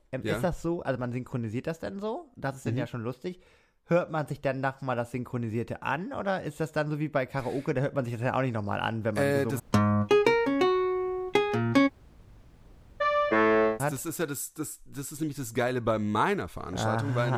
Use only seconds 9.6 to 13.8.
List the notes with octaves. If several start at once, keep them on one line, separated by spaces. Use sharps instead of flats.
G#2
G#4
A#4
C#4
F#4
G#4
A#2
C#4
D5
A2